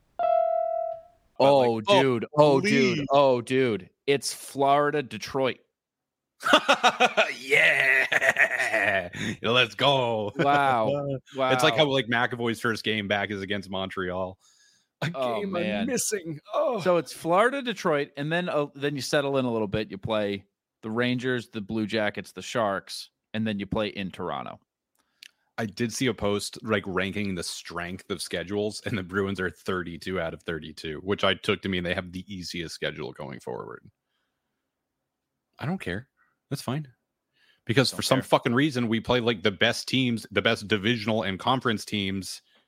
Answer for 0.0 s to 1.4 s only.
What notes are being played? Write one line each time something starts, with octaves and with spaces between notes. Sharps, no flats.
E5 F5